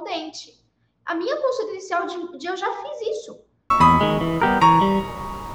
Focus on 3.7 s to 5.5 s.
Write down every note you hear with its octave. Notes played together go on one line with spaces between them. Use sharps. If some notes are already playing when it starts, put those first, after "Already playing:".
Already playing: C#6 E6
E2 B5 D#6
D#3 G#3
E3
G3 B3 G4 A#4
E3 A#5 C#6
G3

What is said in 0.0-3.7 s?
o dente. A minha consulta inicial de, de eu já fiz isso.